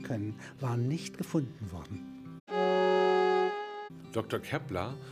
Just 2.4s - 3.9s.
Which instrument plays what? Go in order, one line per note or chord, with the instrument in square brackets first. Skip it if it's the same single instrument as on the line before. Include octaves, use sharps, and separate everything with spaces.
[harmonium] F#3 [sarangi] G#4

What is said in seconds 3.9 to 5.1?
Dr. Kepler,